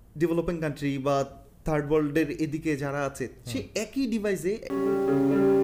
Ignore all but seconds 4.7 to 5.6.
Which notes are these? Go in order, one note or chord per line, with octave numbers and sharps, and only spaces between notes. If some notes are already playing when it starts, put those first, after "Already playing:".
Already playing: C#3 G3 C#4
G3
C#3
G3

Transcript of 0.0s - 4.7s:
ডেভেলপিং কান্ট্রি বা থার্ড ওয়ার্ল্ডের এদিকে যারা আছে সে একই ডিভাইসে